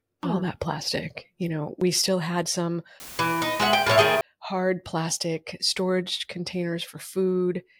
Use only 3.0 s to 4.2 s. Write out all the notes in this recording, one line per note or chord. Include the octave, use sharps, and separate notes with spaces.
E3
D#4
G#3 E5 F#5
G5
A2 F3 C#5 E5
D#3 A3 G#4 G5